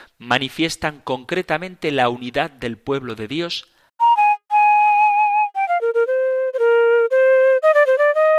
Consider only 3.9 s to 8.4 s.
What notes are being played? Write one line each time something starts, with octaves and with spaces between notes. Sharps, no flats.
A#5
G#5
G#5
G5
F5
A#4
A#4
C5
C5
A#4
C5
D#5
D5
C5
D5
D#5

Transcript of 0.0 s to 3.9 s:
manifiestan concretamente la unidad del pueblo de Dios